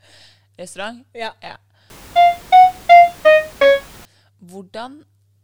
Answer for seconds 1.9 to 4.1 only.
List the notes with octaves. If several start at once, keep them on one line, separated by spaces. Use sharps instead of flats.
F5
F#5
F5
D#5
C#5